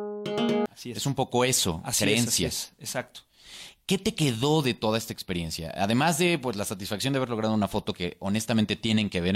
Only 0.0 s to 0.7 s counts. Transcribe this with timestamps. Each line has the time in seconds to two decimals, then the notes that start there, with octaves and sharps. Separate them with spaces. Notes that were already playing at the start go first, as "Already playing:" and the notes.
Already playing: G#3
0.26 G#3
0.38 A#3
0.49 G#3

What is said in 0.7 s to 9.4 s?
Así es. un poco eso, Así es, creencias. así es, exacto. ¿Qué te quedó de toda esta experiencia? Además de pues la satisfacción de haber logrado una foto que honestamente tienen que ver